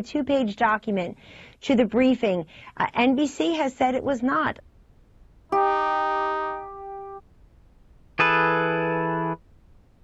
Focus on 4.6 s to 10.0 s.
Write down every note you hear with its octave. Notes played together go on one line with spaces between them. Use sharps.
D#4 G4
E3 G#4 A4 B4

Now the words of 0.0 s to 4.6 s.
two-page document to the briefing. Uh, NBC has said it was not.